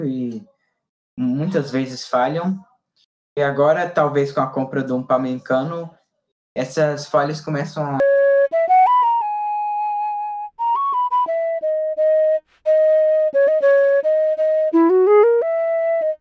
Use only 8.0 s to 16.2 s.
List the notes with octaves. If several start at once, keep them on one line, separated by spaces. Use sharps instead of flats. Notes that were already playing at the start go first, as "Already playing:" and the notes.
Already playing: C#5
E5
F#5
B5
A#5
G#5
A#5
C#6
B5
B5
E5
D#5
D#5
D#5
C#5
D#5
C#5
D#5
D#5
E4
F#4
G#4
A#4
E5
D#5